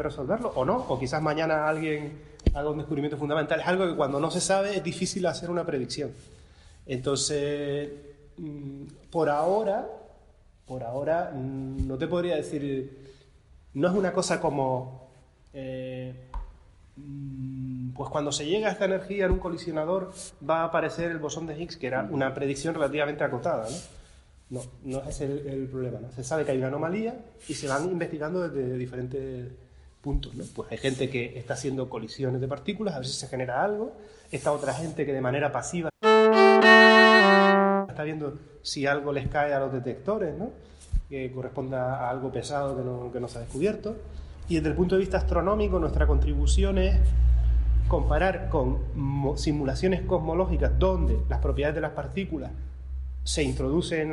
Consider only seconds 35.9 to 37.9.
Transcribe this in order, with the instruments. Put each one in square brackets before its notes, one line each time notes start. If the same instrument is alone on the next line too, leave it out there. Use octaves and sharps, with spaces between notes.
[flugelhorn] A3 [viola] A4
[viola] G4
[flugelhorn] A3 [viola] F#4
[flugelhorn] G3